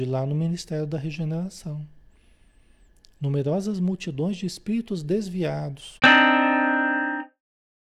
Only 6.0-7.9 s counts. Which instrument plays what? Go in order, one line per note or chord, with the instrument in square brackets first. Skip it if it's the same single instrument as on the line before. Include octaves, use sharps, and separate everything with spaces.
[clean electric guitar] C4 D4 D#4